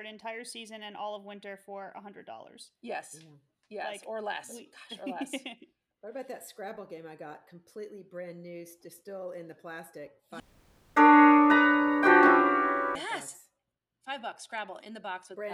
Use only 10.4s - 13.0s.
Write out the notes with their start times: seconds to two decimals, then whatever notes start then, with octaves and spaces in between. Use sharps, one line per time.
10.96 D4 G#4 A#4 C#5
11.50 B4 A#5
12.03 F3 F#4 G4 G5
12.23 C#4 E4